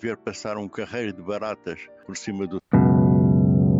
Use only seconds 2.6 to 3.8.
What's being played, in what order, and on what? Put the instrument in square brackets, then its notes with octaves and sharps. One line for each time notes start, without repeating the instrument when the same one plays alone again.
[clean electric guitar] C#2 F#2 B2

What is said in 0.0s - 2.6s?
ver passar um carreiro de baratas por cima do